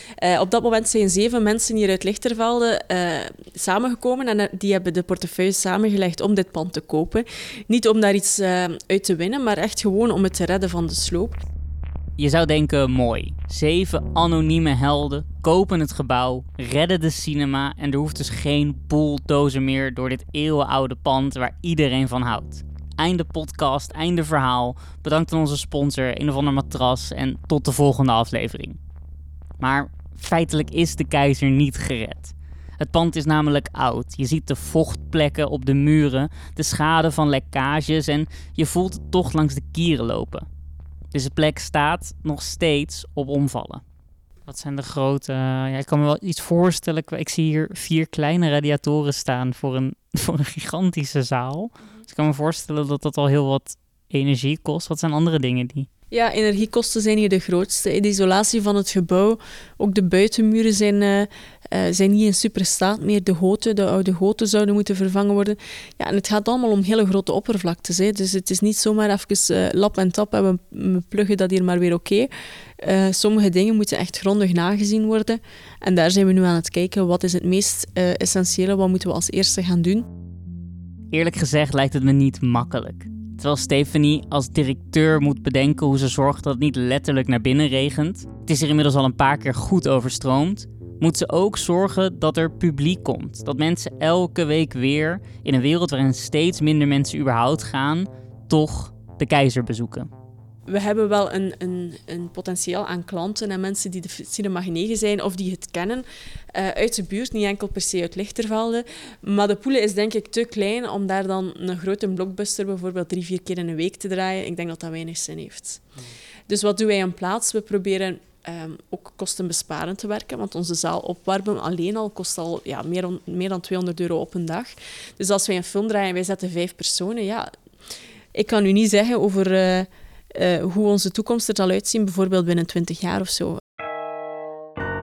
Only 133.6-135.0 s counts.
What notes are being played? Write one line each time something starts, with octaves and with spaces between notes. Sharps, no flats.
D#3 E5 G#5
F#1 D4 A#5 F#6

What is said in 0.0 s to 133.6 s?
Uh, op dat moment zijn zeven mensen hier uit Lichtervelde uh, samengekomen en die hebben de portefeuille samengelegd om dit pand te kopen. Niet om daar iets uit te winnen, maar echt gewoon om het te redden van de sloop. Je zou denken mooi. Zeven anonieme helden kopen het gebouw, redden de cinema en er hoeft dus geen bulldozer meer door dit eeuwenoude pand waar iedereen van houdt. Einde podcast, einde verhaal. Bedankt aan onze sponsor, een of ander matras en tot de volgende aflevering. Maar feitelijk is de keizer niet gered. Het pand is namelijk oud. Je ziet de vochtplekken op de muren, de schade van lekkages en je voelt het toch langs de kieren lopen. Deze plek staat nog steeds op omvallen. Wat zijn de grote... ja, ik kan me wel iets voorstellen. Ik, zie hier vier kleine radiatoren staan voor een, voor een gigantische zaal. Dus ik kan me voorstellen dat dat al heel wat energie kost. Wat zijn andere dingen die... Ja, energiekosten zijn hier de grootste. De isolatie van het gebouw, ook de buitenmuren zijn, eh, eh, zijn niet in super staat meer. De goten, de oude goten zouden moeten vervangen worden. Ja, en het gaat allemaal om hele grote oppervlaktes. Hè. Dus het is niet zomaar even uh, lap en tap en we, we pluggen dat hier maar weer oké. sommige dingen moeten echt grondig nagezien worden. En daar zijn we nu aan het kijken. Wat is het meest essentiële? Wat moeten we als eerste gaan doen? Eerlijk gezegd lijkt het me niet makkelijk. Terwijl Stephanie als directeur moet bedenken hoe ze zorgt dat het niet letterlijk naar binnen regent. Het is er inmiddels al een paar keer goed overstroomd. Moet ze ook zorgen dat er publiek komt. Dat mensen elke week weer, in een wereld waarin steeds minder mensen überhaupt gaan, toch de keizer bezoeken we hebben wel een, een, een, potentieel aan klanten en mensen die de cinema genegen zijn of die het kennen uh, uit de buurt, niet enkel per se uit Lichtervelde. Maar de poelen is denk ik te klein om daar dan een grote blockbuster bijvoorbeeld drie, vier keer in een week te draaien. Ik denk dat dat weinig zin heeft. Dus wat doen wij in plaats? We proberen um, ook kostenbesparend te werken, want onze zaal opwarmen alleen al kost al ja, meer, dan, meer dan 200 euro op een dag. Dus als wij een film draaien en wij zetten vijf personen, ja... Ik kan u niet zeggen over... Uh, uh, hoe onze toekomst er zal uitzien, bijvoorbeeld binnen 20 jaar of zo.